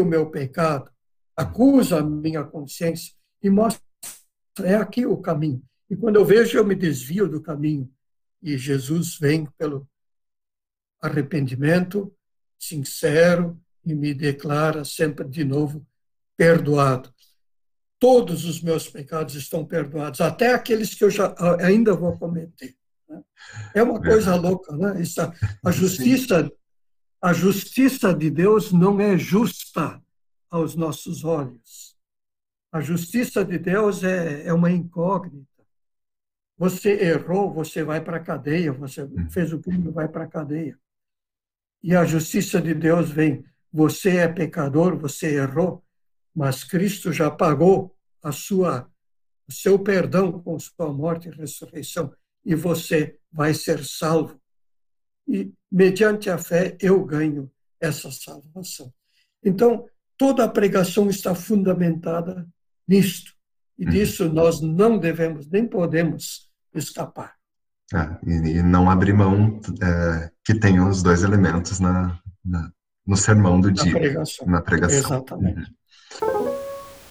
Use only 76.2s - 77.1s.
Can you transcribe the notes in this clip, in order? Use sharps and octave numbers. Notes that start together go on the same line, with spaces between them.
A4
C5
G#4
B3
C#5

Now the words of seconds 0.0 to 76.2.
o meu pecado, acusa a minha consciência e mostra, é aqui o caminho. E quando eu vejo, eu me desvio do caminho. E Jesus vem pelo arrependimento sincero e me declara sempre de novo perdoado. Todos os meus pecados estão perdoados, até aqueles que eu já ainda vou cometer. Né? É uma coisa louca, né? Essa, a justiça, a justiça de Deus não é justa aos nossos olhos. A justiça de Deus é, é uma incógnita. Você errou, você vai para a cadeia. Você fez o crime, vai para a cadeia e a justiça de Deus vem. Você é pecador, você errou, mas Cristo já pagou a sua o seu perdão com sua morte e ressurreição e você vai ser salvo. E mediante a fé eu ganho essa salvação. Então, toda a pregação está fundamentada nisto. E uhum. disso nós não devemos nem podemos escapar. É, e, e, não abrir mão é, que tenham os dois elementos na, na no sermão do dia, na pregação. Na pregação. Exatamente. Uhum.